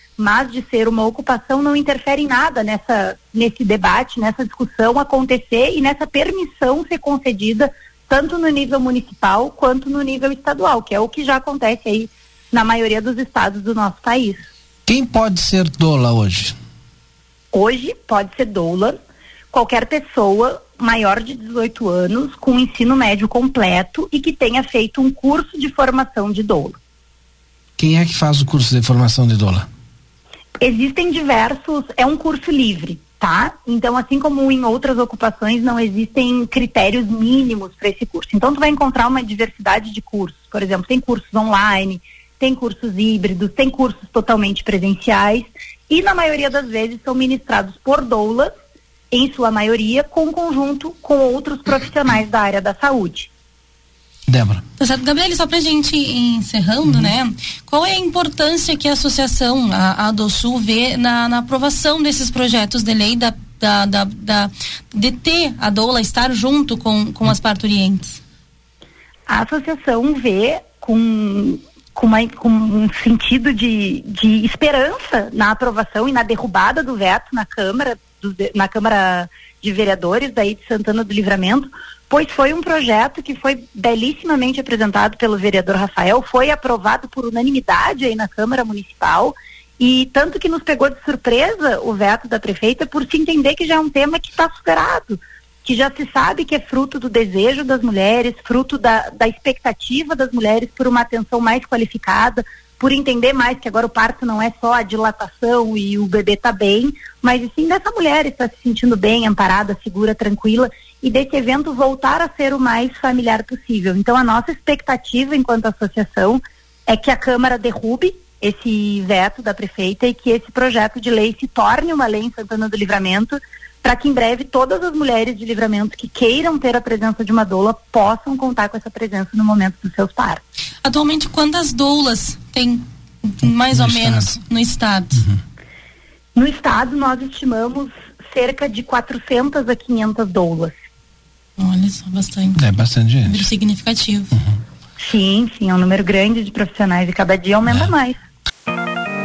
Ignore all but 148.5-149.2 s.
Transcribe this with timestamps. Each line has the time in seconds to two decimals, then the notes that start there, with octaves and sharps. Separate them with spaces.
148.67 F3 A#3 D#5
148.77 F5
148.87 D#5
148.96 F5
149.06 D3 G3 A#3 D#5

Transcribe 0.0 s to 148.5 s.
mas de ser uma ocupação não interfere em nada nessa nesse debate, nessa discussão acontecer e nessa permissão ser concedida tanto no nível municipal quanto no nível estadual, que é o que já acontece aí na maioria dos estados do nosso país. Quem pode ser doula hoje? Hoje pode ser doula qualquer pessoa maior de 18 anos com ensino médio completo e que tenha feito um curso de formação de doula. Quem é que faz o curso de formação de doula? Existem diversos, é um curso livre, tá? Então, assim como em outras ocupações, não existem critérios mínimos para esse curso. Então, tu vai encontrar uma diversidade de cursos. Por exemplo, tem cursos online, tem cursos híbridos, tem cursos totalmente presenciais e na maioria das vezes são ministrados por doulas em sua maioria, com conjunto com outros profissionais da área da saúde. Débora. Tá certo. Gabriele, só pra gente ir encerrando, uhum. né? Qual é a importância que a associação, a, a DOSUL, vê na, na aprovação desses projetos de lei da, da, da, da, de ter a doula estar junto com, com as parturientes? A associação vê com com, uma, com, um sentido de, de esperança na aprovação e na derrubada do veto na Câmara na Câmara de Vereadores daí de Santana do Livramento, pois foi um projeto que foi belíssimamente apresentado pelo vereador Rafael, foi aprovado por unanimidade aí na Câmara Municipal e tanto que nos pegou de surpresa o veto da prefeita por se entender que já é um tema que está superado, que já se sabe que é fruto do desejo das mulheres, fruto da, da expectativa das mulheres por uma atenção mais qualificada, por entender mais que agora o parto não é só a dilatação e o bebê tá bem, mas sim dessa mulher está se sentindo bem, amparada, segura, tranquila e desse evento voltar a ser o mais familiar possível. Então, a nossa expectativa enquanto associação é que a Câmara derrube esse veto da prefeita e que esse projeto de lei se torne uma lei em Santana do Livramento, para que em breve todas as mulheres de livramento que queiram ter a presença de uma doula possam contar com essa presença no momento dos seus partos. Atualmente, quantas doulas tem mais No ou estado. menos no estado? No estado, nós estimamos cerca de 400 a 500 doulas. Olha só, bastante. É bastante gente. Número significativo. Sim, sim, é um número grande de profissionais e cada dia aumenta mais.